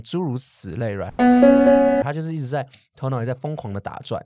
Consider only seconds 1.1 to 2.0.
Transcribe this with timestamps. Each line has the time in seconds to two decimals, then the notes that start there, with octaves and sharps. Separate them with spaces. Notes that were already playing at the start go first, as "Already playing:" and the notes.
1.19 B3
1.42 C#4
1.66 C#4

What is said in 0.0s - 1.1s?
诸如此类，right？